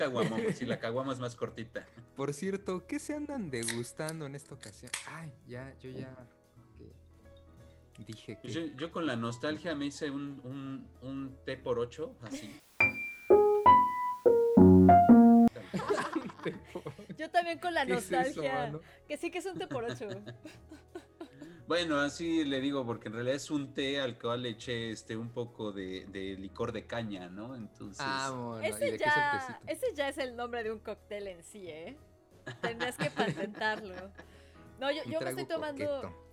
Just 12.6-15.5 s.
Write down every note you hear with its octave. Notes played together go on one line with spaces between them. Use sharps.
D7
G#4
B5
A#4
F#2
F5
A#3